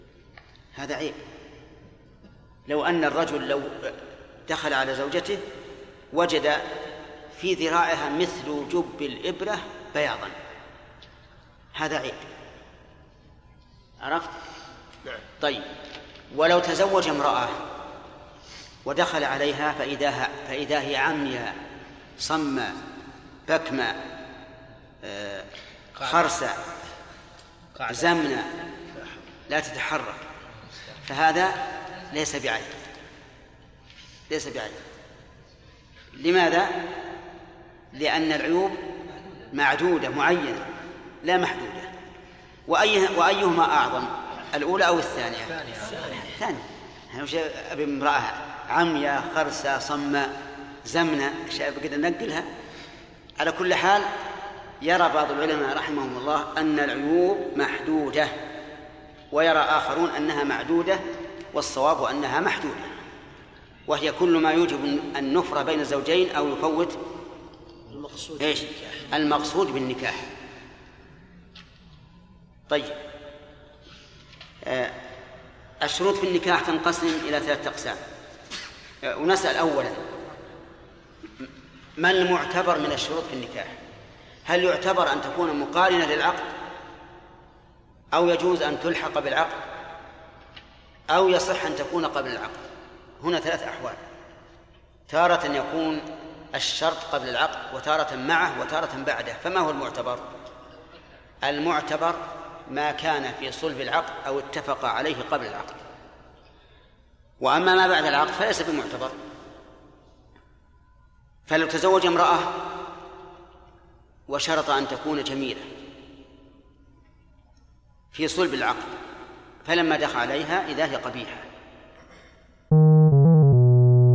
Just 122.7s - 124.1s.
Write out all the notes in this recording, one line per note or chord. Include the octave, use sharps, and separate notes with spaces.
D#3
C#3
E3
D#3
C#3
B2